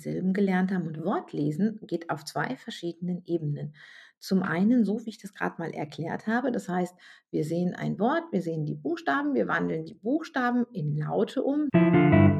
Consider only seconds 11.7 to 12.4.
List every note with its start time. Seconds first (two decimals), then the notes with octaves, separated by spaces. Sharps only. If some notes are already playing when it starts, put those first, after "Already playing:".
11.74 F3 E4
11.93 D3 F4
12.12 G2 E4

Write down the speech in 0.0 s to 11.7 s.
Silben gelernt haben. Und Wortlesen geht auf zwei verschiedenen Ebenen. Zum einen, so wie ich das gerade mal erklärt habe, das heißt, wir sehen ein Wort, wir sehen die Buchstaben, wir wandeln die Buchstaben in Laute um.